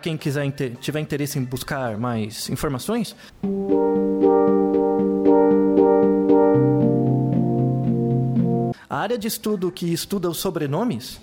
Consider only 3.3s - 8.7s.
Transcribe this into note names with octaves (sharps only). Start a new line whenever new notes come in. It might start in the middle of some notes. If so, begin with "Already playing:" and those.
G3
D4 G4 A#4
G3
D4 G4 A#4
G3
D4 G4 A#4
G3
D4 G4 A#4
G3
D4 G4 A#4
G3
D4 G4 A#4
C3
F3 A#3
C3
F3 A#3
C3
F3 A#3
C3
F3 A#3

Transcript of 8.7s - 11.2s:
a área de estudo que estuda os sobrenomes